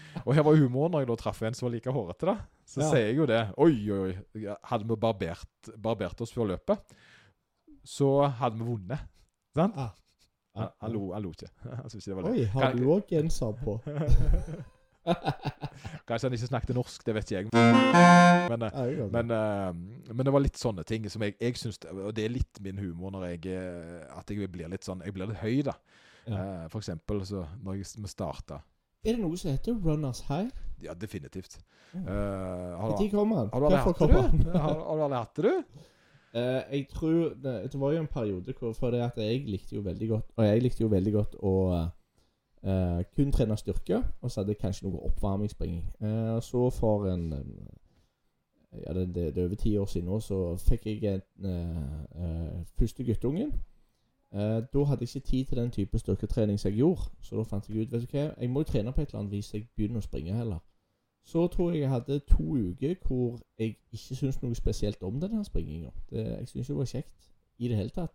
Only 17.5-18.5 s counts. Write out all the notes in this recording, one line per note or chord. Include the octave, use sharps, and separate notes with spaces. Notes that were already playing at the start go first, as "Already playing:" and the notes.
A#2
C4
F3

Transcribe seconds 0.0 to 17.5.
Og her var humoren når jeg da traff en som var like hårete, da. Så Ja. sier jeg jo det. Oi, oi, oi. Hadde vi barbert, barbert oss før løpet, så hadde vi vunnet. Sant? Ah. Han, han, lo, han lo ikke. Han syntes ikke det var Oi, har Kan- du òg genser på? Kanskje han ikke snakket norsk, det vet ikke jeg.